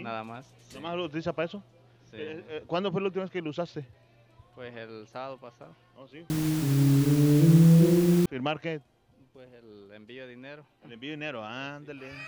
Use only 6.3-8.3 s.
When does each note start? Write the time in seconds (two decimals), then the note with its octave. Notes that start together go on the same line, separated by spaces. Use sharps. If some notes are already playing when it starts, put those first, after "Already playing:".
Already playing: D#3
6.62 C#3
7.01 D3
7.40 E3
7.81 F3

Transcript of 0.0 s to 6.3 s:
Nada más. ¿Nomás lo utilizas para eso? Sí. Eh, eh, ¿Cuándo fue la última vez que lo usaste? Pues el sábado pasado. Oh, sí.